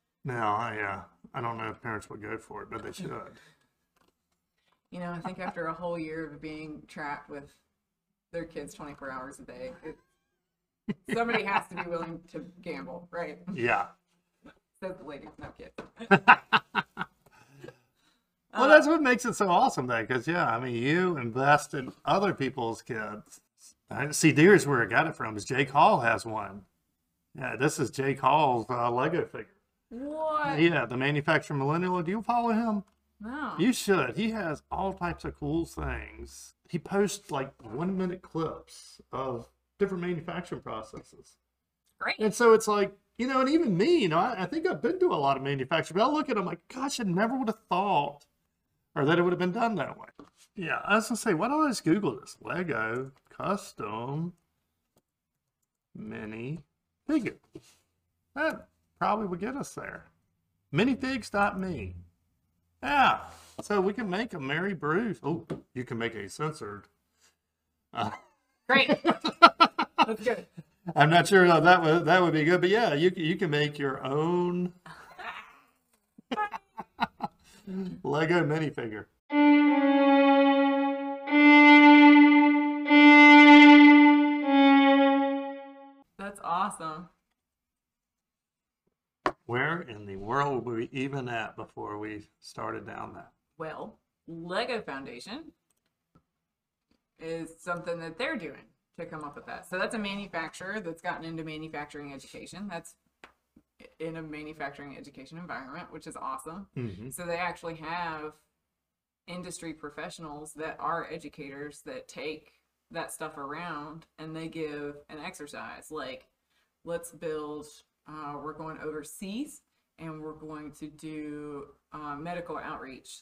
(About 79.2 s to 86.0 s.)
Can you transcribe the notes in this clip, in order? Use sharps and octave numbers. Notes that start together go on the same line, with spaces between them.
D4
C#4
D4
D4
C#4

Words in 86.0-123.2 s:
That's awesome. Where in the world were we even at before we started down that? Well, Lego Foundation is something that they're doing to come up with that. So that's a manufacturer that's gotten into manufacturing education. That's in a manufacturing education environment, which is awesome. Mm-hmm. So they actually have industry professionals that are educators that take that stuff around and they give an exercise like let's build uh, we're going overseas and we're going to do uh, medical outreach.